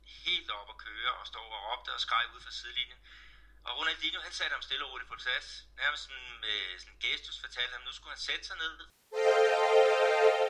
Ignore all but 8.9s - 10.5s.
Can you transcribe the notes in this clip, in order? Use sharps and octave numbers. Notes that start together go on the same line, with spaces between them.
A4 C5 D#5 F5 G5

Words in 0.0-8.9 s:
helt op at køre og stod og råbte og skreg ud fra sidelinjen. Og Ronaldinho han satte ham stille og roligt på plads. Nærmest sådan, med sådan en gestus fortalte ham, at nu skulle han sætte sig ned,